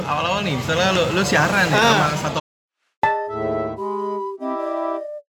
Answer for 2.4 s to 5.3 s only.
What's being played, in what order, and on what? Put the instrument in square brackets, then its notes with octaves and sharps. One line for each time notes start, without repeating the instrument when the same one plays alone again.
[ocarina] G#4 [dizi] D#5 [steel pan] A5
[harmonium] D#2 A2 E5 [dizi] A4
[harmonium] G#3 [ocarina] G4 [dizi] B5
[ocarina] C4 [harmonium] E4 G4 [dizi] D#5
[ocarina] D5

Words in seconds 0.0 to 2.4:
Awal-awal nih, misalnya lu, lu siaran nih Ah. sama satu